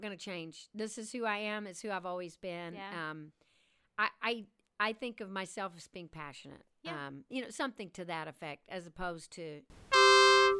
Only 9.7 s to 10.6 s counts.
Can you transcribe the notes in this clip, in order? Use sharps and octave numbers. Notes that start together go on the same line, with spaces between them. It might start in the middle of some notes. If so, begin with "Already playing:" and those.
G4 C5 D6 E6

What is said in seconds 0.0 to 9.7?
going to change. This is who I am. It's who I've always been. Yeah. Um I I I think of myself as being passionate. Yeah. Um, you know, something to that effect, as opposed to,